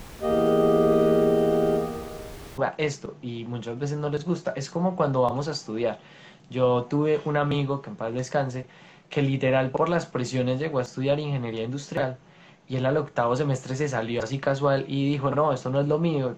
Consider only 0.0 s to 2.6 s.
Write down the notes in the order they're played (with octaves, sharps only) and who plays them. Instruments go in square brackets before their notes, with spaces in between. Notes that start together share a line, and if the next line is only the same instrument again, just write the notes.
[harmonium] E2 A#3 G4 D#5